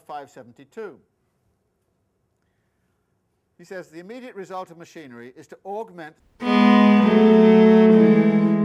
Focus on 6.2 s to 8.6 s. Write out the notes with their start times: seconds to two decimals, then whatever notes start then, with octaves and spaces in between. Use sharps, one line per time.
6.43 G#3 B3
7.04 F#3 A3
7.94 E3 G#3